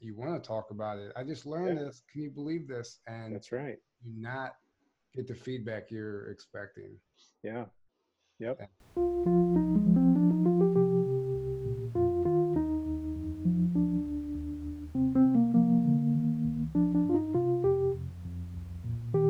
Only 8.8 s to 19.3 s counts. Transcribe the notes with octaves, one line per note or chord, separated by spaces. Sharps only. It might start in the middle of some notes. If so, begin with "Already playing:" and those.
C2 F4
F3 F4
C2 D#4
G#3
F3
C4
F3 D4
D#4
F3 F4
G4
C3 G4
C3
C2
A#2
F2 F4
D#3 F4
D#2 D#4
D#2
F2
F3
D2 D4
D2
D#2
D#2
C3 C4
C4
C3
A#3
F3 A#3
D3
D#3
C2
F3 D4
D4
G2 F4
D#4
C3 F4
F2 G4
F2
F2
C2
A#2
D#3 G4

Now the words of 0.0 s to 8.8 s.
You want to talk about it. I just learned yeah. this. Can you believe this? And that's right. You not get the feedback you're expecting. Yeah. Yep.